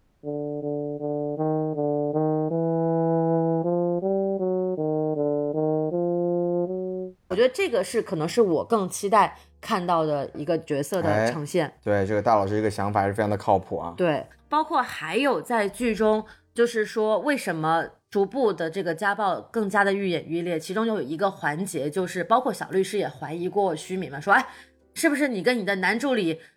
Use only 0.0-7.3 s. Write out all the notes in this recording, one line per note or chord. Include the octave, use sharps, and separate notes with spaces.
D3
D3
D3
D#3
D3
D#3
E3
F3
G3
F#3
D#3
D3
D#3
F3
F#3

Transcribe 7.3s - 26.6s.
我觉得这个是可能是我更期待看到的一个角色的呈现。对，这个大老师这个想法还是非常的靠谱啊。对，包括还有在剧中，就是说为什么。逐步的这个家暴更加的愈演愈烈，其中有一个环节就是，包括小律师也怀疑过徐敏嘛，说，哎，是不是你跟你的男助理